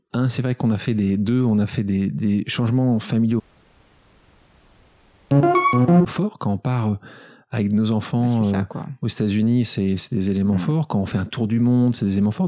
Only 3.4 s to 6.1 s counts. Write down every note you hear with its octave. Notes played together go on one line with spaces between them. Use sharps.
C#3
F4
C#6
B2
F3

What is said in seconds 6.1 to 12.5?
forts quand on part avec nos enfants euh, aux États-Unis, c'est des éléments forts. Quand on fait un tour du monde, c'est des éléments forts.